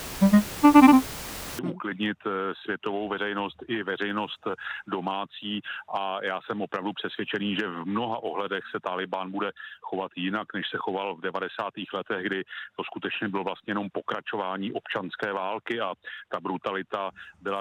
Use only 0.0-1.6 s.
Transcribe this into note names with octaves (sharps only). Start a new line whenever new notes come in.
G3
G#3
D4
D4
C4
D4
C4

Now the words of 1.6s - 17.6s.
hmm. uklidnit světovou veřejnost i veřejnost domácí a já jsem opravdu přesvědčený, že v mnoha ohledech se Talibán bude chovat jinak, než se choval v 90. letech, kdy to skutečně bylo vlastně jenom pokračování občanské války a ta brutalita byla